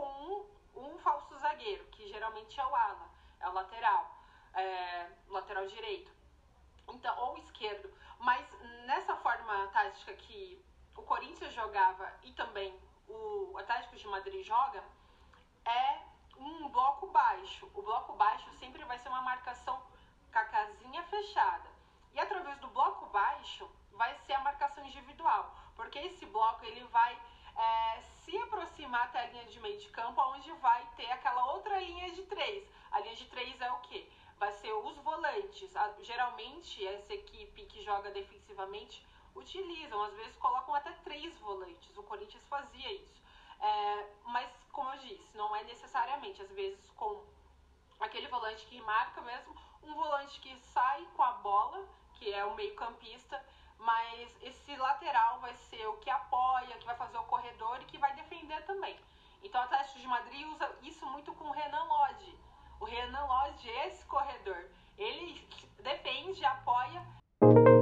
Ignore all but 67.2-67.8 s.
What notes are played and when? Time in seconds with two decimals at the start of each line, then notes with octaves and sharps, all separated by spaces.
67.42 A#2 A#3 D#4 G#4 C5
67.56 A#4
67.66 C5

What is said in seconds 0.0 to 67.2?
um, um falso zagueiro, que geralmente é o ala, é o lateral é, lateral direito, então ou esquerdo. Mas nessa forma tática que o Corinthians jogava e também o Atlético de Madrid joga, é um bloco baixo. O bloco baixo sempre vai ser uma marcação com a casinha fechada. E através do bloco baixo vai ser a marcação individual, porque esse bloco ele vai é, se aproximar até a linha de meio de campo, onde vai ter aquela outra linha de três. A linha de três é o quê? vai ser os volantes. Geralmente, essa equipe que joga defensivamente utilizam, às vezes colocam até três volantes. O Corinthians fazia isso. É, mas, como eu disse, não é necessariamente, às vezes, com aquele volante que marca mesmo, um volante que sai com a bola, que é o meio-campista, mas esse lateral vai ser o que apoia, que vai fazer o corredor e que vai defender também. Então, o Atlético de Madrid usa isso muito com o Renan Lodge o Renan Lodge, esse corredor, ele defende, apoia